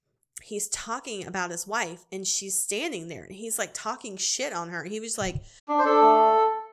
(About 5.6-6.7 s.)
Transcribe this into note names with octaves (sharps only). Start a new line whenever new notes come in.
D4
C5
D4 A4
A3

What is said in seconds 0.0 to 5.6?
he's talking about his wife and she's standing there and he's like talking shit on her. He was like,